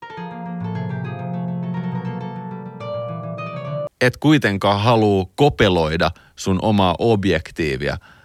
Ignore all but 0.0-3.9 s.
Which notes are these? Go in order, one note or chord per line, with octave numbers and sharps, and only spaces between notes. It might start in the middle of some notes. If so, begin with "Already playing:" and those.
A#4
A4
F3 G#4
A#3
A#3
A2 A4
C3 G#4
C3 G4
F3 G#4
C3
A3
A3
F#3 A4
F#3 A#4
A4
B2 A#4
A#3 A4
A#3 A4
F#3
G3
G3
A#2 D5
A#2
E3
E3
E3 D#5
D5
C3 C#5
D3 D5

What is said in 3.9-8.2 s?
et kuitenkaan halua kopeloida sun omaa objektiivia.